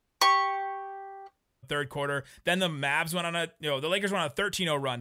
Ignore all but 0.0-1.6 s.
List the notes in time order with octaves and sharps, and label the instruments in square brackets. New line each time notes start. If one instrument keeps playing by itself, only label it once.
[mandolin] G4 C#6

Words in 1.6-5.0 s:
third quarter. Then the Mavs went on a, you know, the Lakers went on a 13-0 run.